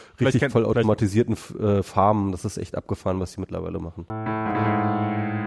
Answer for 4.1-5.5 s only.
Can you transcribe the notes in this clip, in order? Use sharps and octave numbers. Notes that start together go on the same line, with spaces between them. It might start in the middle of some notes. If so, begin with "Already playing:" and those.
Already playing: A2
A2
G#2
A2
G#2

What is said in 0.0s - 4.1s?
richtig kennt- voll automatisierten äh, Farmen. Das ist echt abgefahren, was die mittlerweile machen.